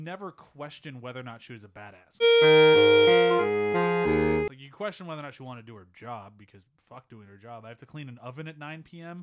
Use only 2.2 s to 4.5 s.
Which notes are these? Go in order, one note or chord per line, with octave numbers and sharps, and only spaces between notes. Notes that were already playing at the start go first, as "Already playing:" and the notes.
Already playing: A#4
D#3
G#2
F3
F4
G#2 G#4
F3
D#2